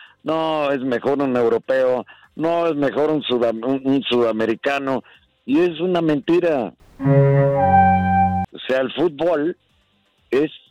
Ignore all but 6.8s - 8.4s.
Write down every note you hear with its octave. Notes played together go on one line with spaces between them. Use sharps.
C#3
F#2 G5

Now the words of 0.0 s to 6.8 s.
no, es mejor un europeo, no, es mejor un, un- un sudamericano. Y es una mentira.